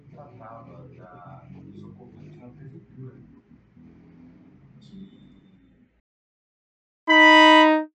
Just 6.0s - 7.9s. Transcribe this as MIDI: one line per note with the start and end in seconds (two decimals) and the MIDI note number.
7.09 7.80 63
7.09 7.64 83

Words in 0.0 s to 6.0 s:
tratava da, dos ocorridos na prefeitura de